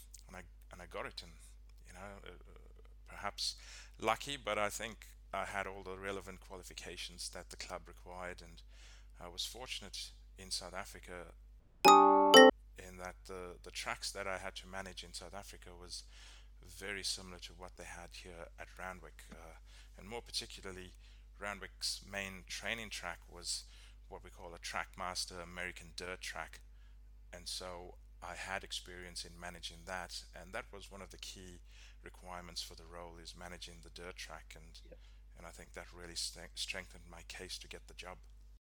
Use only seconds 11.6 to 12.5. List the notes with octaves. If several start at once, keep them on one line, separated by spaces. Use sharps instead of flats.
G3 D4 G#5 C#6 D#6
C4 A4 A#6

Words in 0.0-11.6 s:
and I and I got it. And you know, uh, perhaps lucky, but I think I had all the relevant qualifications that the club required, and I was fortunate in South Africa